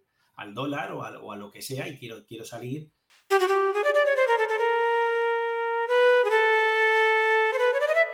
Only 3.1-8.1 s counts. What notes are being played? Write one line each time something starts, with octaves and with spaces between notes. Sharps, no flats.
G4
F#4
G4
G#4
D5
D5
C#5
C5
A#4
A4
A4
A#4
B4
G#4
A4
C5
B4
C#5
D5
D#5
E5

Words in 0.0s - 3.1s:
al, dólar o, a lo que sea y quiero, quiero salir